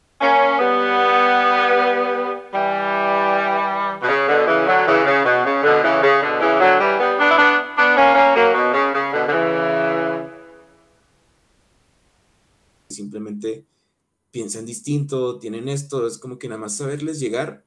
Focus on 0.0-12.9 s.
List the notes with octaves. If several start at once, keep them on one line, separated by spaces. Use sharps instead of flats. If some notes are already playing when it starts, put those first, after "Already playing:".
A#3 C#4
G3 B3
E3 G3
B2
C#3
B2 D3
C#3 E3
D3 F#3
C#3 E3
C#3
B2
C#3
B2 D3
C#3 E3
C#3
B2 D3
C#3 E3
D3 F#3
E3 G3
G3 B3
B3 D4
E4
B3 D4
B3 D4
A#3 C#4
A#3 C#4
F#3 A#3
B2
C#3
C#3
B2 D3
D3
C#3 E3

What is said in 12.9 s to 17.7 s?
Simplemente piensan distinto, tienen esto, es como que nada más saberles llegar.